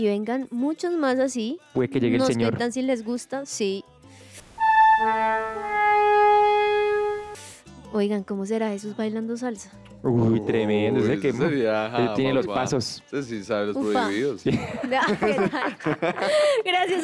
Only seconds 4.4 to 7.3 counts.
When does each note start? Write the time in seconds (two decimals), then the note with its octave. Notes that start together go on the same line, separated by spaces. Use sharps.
4.59 A5
5.00 A3
5.55 G#4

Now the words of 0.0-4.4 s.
vengan muchos más así. Puede que llegue el Nos señor. cuentan si les gusta, sí.